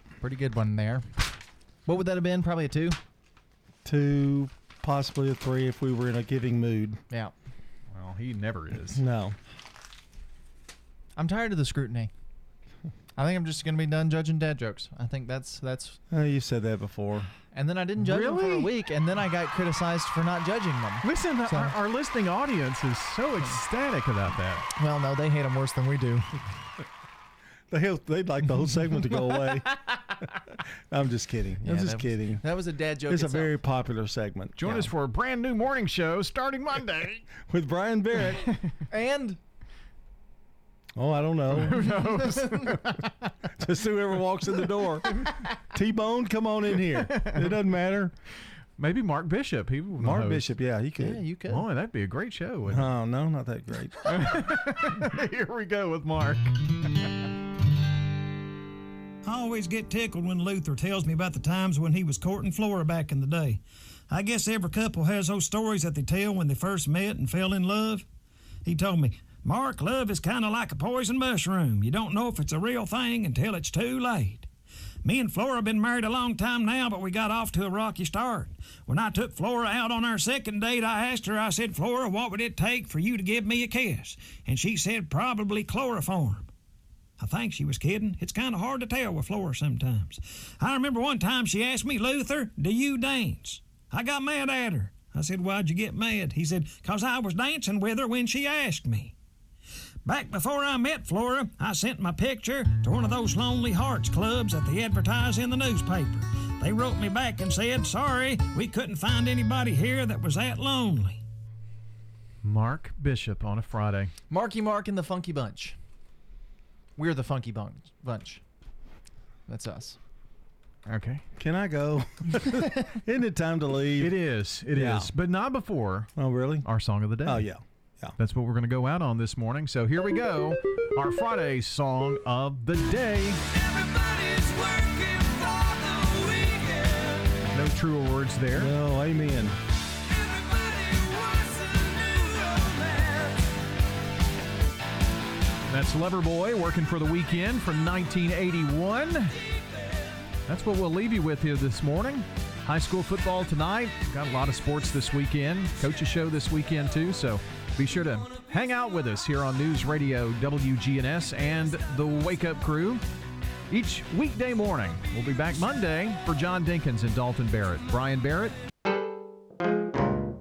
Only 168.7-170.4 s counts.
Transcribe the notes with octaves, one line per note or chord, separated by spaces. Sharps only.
G3 G#4 A4 B4
F3 G#3
C#2 G2 A#2 C#3